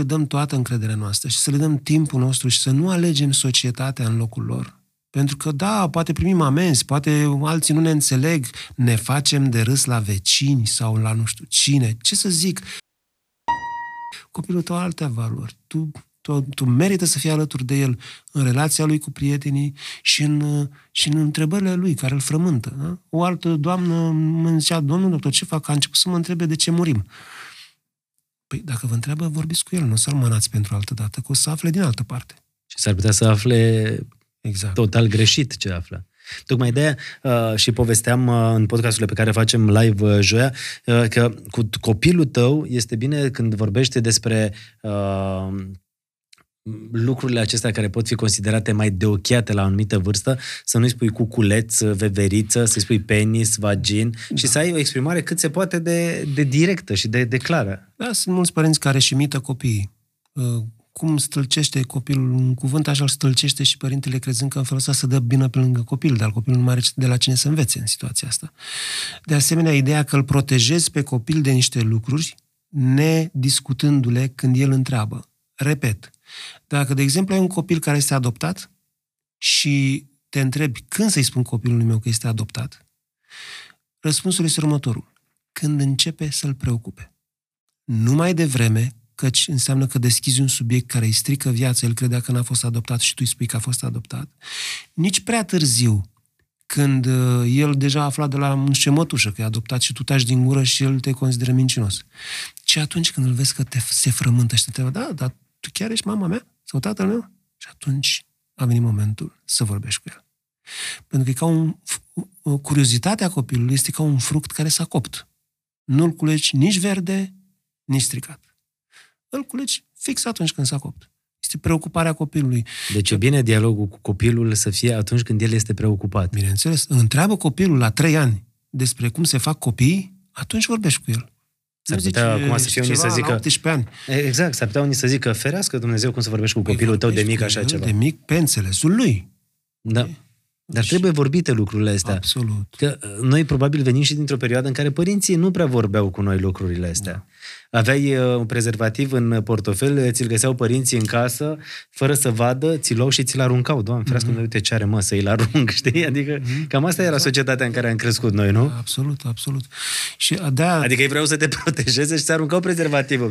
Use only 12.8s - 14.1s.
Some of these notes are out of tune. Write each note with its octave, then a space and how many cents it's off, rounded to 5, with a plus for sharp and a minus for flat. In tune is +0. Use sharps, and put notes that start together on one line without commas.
A#5 +25